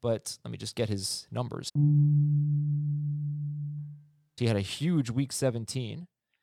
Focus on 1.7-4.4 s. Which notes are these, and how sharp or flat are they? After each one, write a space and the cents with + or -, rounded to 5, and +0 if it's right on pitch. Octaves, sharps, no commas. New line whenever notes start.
D3 +0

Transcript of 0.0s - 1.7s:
But let me just get his numbers.